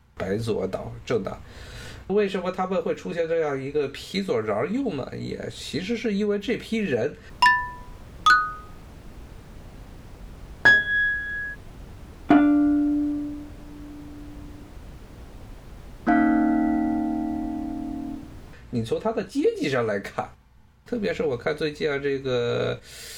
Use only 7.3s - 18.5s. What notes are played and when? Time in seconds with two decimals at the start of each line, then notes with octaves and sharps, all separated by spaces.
7.42 B5 A6
8.26 D#6 F#6
10.65 G#6
12.30 D4 F5
16.07 A#3 C#4 D#4 F5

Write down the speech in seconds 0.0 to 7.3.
白左党政党，为什么他们会出现这样一个皮左饶右呢？也其实是因为这批人，